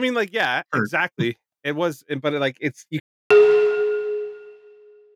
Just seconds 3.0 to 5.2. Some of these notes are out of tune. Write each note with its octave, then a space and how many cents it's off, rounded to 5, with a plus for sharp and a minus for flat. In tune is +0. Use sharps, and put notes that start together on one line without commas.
G#4 +15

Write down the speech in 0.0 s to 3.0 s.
mean, like, yeah, Hurt. exactly. It was, but like, it's you